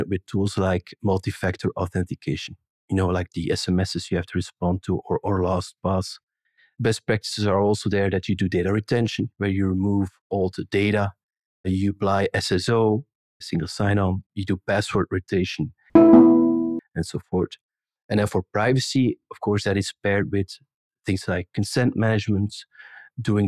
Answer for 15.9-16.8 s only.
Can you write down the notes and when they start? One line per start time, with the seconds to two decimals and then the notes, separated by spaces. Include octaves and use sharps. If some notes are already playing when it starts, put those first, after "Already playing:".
15.95 E4
16.13 B3